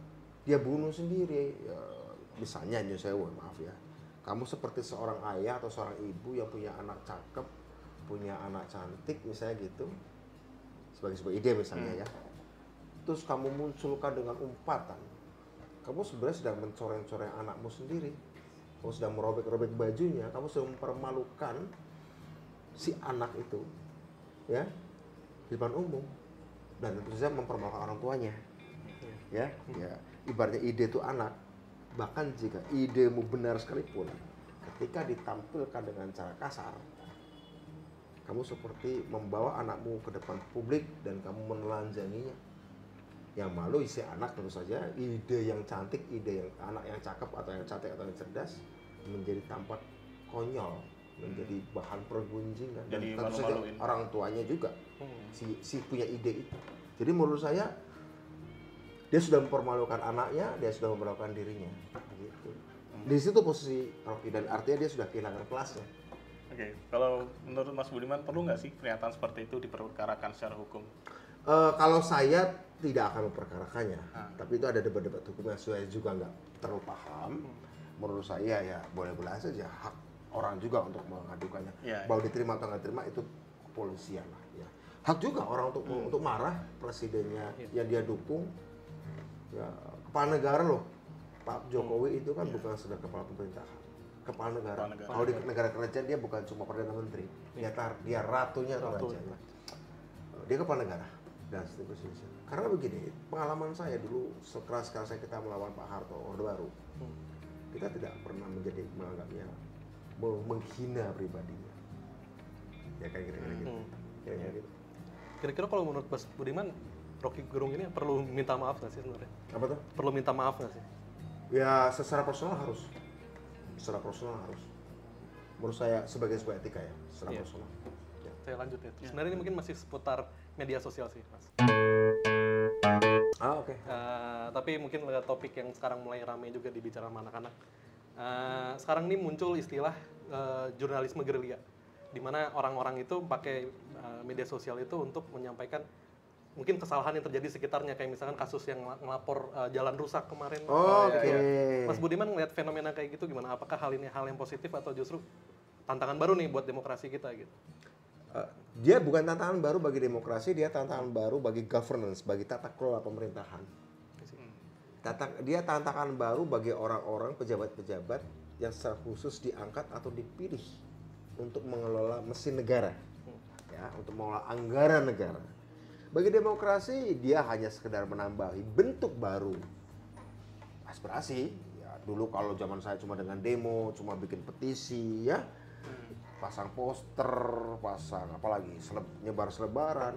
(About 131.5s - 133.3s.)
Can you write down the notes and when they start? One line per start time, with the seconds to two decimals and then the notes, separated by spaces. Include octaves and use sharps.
131.59 B2
131.68 A2
132.25 A2
132.83 G#2
133.02 A2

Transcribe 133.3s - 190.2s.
Ah oke. Eh, tapi mungkin lihat topik yang sekarang mulai ramai juga dibicarakan sama anak-anak. Eh, sekarang ini muncul istilah eh, jurnalisme gerilya, di mana orang-orang itu pakai eh, media sosial itu untuk menyampaikan mungkin kesalahan yang terjadi di sekitarnya, kayak misalkan kasus yang ngel- ngelapor eh, jalan rusak kemarin. Oh, Eh, oke. Mas Budiman ngeliat fenomena kayak gitu gimana? Apakah hal ini hal yang positif atau justru tantangan baru nih buat demokrasi kita gitu? Eh, dia bukan tantangan baru bagi demokrasi, dia tantangan baru bagi governance, bagi tata kelola pemerintahan. Tata- dia tantangan baru bagi orang-orang pejabat-pejabat yang secara khusus diangkat atau dipilih untuk mengelola mesin negara, ya, untuk mengelola anggaran negara. Bagi demokrasi, dia hanya sekedar menambahi bentuk baru aspirasi. Ya, dulu kalau zaman saya cuma dengan demo, cuma bikin petisi, ya, pasang poster, pasang apalagi seleb, nyebar selebaran.